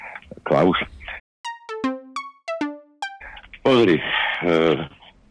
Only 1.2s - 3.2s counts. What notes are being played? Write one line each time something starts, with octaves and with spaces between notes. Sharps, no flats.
A#5
A4
C4
C#6
E5
D4
G5